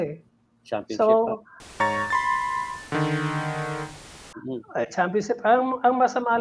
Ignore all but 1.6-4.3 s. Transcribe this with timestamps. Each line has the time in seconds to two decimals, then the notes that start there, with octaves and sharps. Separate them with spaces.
1.80 G#2 C#5 A#5 C#6 A6
2.10 B5 C6 A6
2.92 D3 D#3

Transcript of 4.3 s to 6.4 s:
Mhm. ay, championship, ang, ang masama